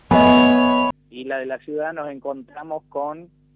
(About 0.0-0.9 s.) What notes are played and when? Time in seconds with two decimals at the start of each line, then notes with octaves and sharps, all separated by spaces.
0.11 B3 B4 C#5 D#5 E5 G#5